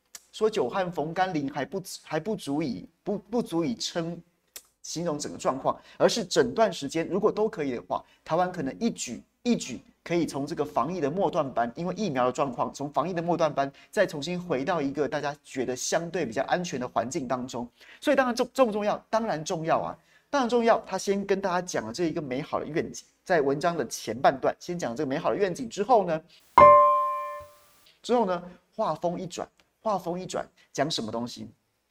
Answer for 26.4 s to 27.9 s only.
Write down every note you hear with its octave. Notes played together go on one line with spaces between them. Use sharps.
D5 C6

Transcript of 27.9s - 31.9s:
之后呢话锋一转，话锋一转，讲什么东西？